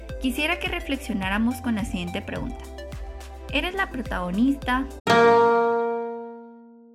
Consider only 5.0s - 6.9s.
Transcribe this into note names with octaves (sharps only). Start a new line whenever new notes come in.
A#3 A#4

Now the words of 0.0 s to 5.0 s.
quisiera que reflexionáramos con la siguiente pregunta. ¿Eres la protagonista,